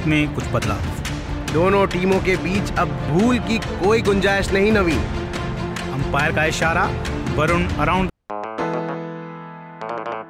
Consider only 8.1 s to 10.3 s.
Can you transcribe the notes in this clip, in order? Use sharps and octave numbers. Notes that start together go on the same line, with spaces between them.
G#2
A2
A#2 E3 G#3 B3 E4 A4
B2
C#3
A2
A#2
A2
A#2
A2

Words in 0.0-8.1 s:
में कुछ बदलाव। दोनों टीमों के बीच अब भूल की कोई गुंजाइश नहीं नवीन। अंपायर का इशारा वरुण अराउंड